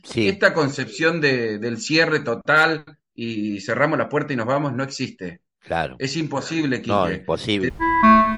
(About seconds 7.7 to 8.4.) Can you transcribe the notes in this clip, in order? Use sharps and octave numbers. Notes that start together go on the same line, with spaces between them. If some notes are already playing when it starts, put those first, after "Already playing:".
E4
A3